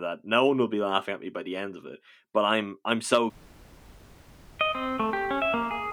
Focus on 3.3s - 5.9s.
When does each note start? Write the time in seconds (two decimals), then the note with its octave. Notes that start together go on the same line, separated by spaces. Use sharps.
4.61 D#5
4.75 C4
4.99 A3
5.13 G4
5.31 C#4
5.42 E5
5.54 A#3
5.71 G#4